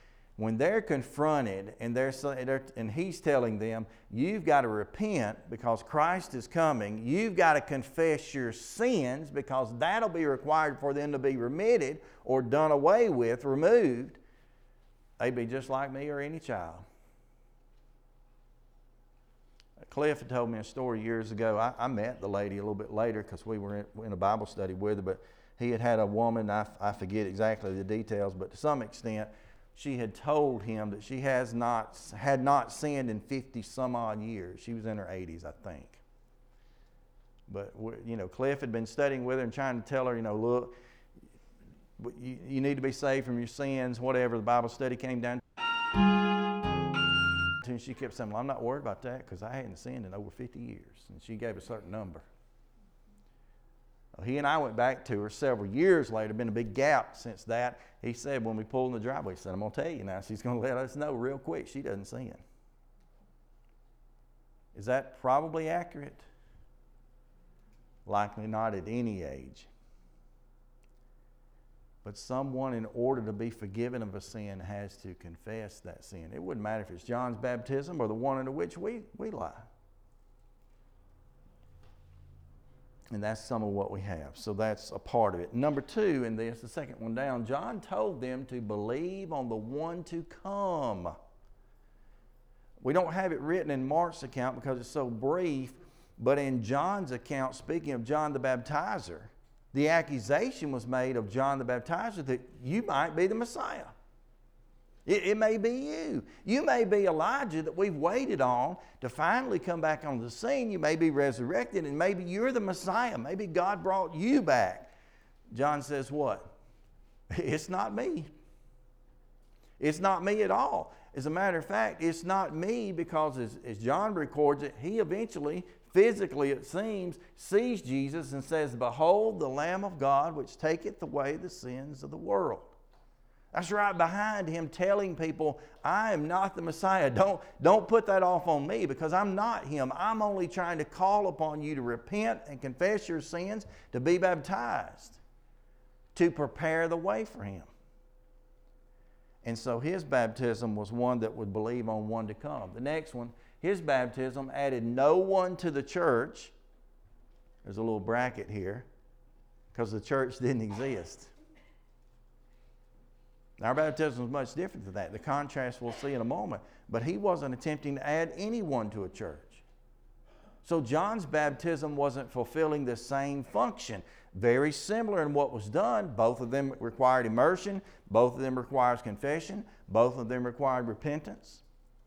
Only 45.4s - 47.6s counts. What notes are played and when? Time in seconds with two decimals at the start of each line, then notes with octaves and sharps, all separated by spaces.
45.57 A#5 F6
45.94 G3 G#3 F4 G#4
46.63 F2 D3 G#4
46.94 F6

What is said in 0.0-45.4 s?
when they're confronted and, they're, and he's telling them, you've got to repent because Christ is coming. You've got to confess your sins because that'll be required for them to be remitted or done away with, removed. They'd be just like me or any child. Cliff had told me a story years ago. I, I met the lady a little bit later because we were in, in, a Bible study with her, but he had had a woman, I, I forget exactly the details, but to some extent, she had told him that she has not, had not sinned in 50 some odd years. She was in her 80s, I think. But, you know, Cliff had been studying with her and trying to tell her, you know, look, you, you need to be saved from your sins, whatever the Bible study came down